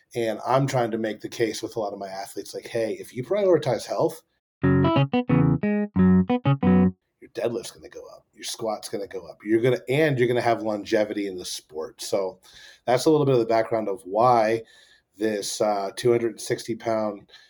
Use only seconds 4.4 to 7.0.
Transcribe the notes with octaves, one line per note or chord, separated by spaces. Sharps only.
F#2 C#3 F#3
E4
C#3 C#4
B3
E2 C#3 E3 B3
G#3
F#2 F#3
B3
C#3 C#4
F#2 F#3 B3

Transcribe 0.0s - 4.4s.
And I'm trying to make the case with a lot of my athletes like, hey, if you prioritize health,